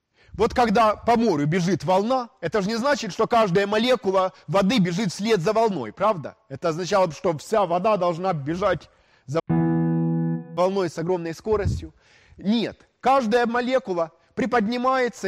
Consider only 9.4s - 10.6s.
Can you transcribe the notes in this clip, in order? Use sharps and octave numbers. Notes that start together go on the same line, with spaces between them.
E3 B3